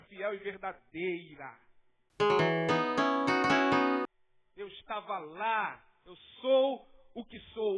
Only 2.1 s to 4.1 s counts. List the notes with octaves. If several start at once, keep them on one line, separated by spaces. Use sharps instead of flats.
G#3
F#3
E3
B3 D#4
C#4 E4
D#4 F#4
F#4
C#4 E4
B3 D#4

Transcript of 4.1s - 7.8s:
Eu estava lá, eu sou o que sou,